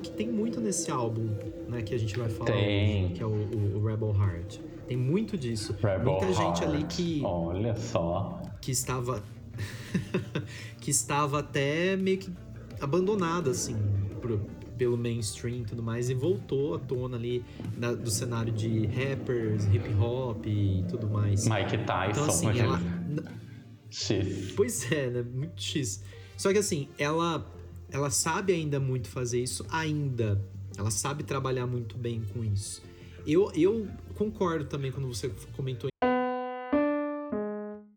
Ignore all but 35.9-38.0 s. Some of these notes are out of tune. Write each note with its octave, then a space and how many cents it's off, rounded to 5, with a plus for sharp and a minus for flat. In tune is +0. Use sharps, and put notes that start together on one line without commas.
B3 +25
D4 -5
G#3 +10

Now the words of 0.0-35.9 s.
que tem muito nesse álbum, né, que a gente vai falar Tem. hoje, que é o, o- o Rebel Heart. Tem muito disso. Rebel Muita gente ali Heart. que Olha só. que estava que estava até meio que abandonada assim pro- pelo mainstream e tudo mais e voltou à tona ali na- do cenário de rappers, hip hop e tudo mais. Mike Tyson. então assim, aquele- ela X. Pois é, né? Muito X. Só que assim, ela ela sabe ainda muito fazer isso ainda, Ela sabe trabalhar muito bem com isso. Eu, eu concordo também quando você comentou